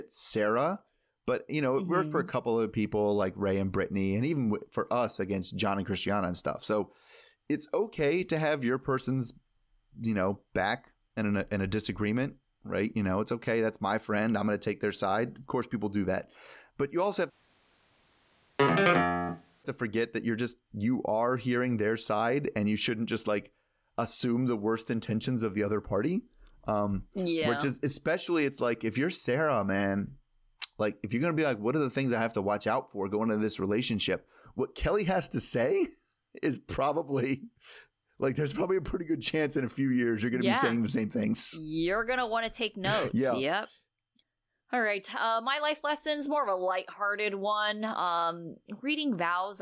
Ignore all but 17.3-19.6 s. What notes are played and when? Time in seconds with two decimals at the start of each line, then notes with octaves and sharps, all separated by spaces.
18.59 C#3
18.68 E2
18.77 G3
18.86 F3
18.95 F2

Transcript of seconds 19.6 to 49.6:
to forget that you're just you are hearing their side, and you shouldn't just like assume the worst intentions of the other party. Um, Yeah. which is especially it's like if you're Sarah, man, like if you're gonna be like, what are the things I have to watch out for going into this relationship? What Kelly has to say is probably like there's probably a pretty good chance in a few years you're gonna Yeah. be saying the same things. You're gonna want to take notes. Yeah. Yep. All right. Uh, my life lesson's more of a lighthearted one. Um, reading vows